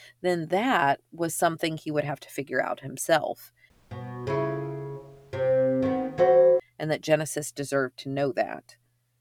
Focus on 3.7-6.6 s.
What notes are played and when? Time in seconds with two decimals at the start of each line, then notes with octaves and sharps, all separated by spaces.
3.91 B2
4.27 C#3 E4
5.33 C3
5.82 D#3 B3
6.18 E3 F#4 C5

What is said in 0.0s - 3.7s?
then that was something he would have to figure out himself,